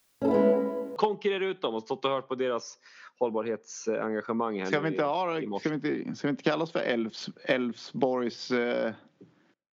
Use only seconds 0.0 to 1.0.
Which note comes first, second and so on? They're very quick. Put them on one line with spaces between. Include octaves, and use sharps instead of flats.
C#4 A4 E4 B3 G#3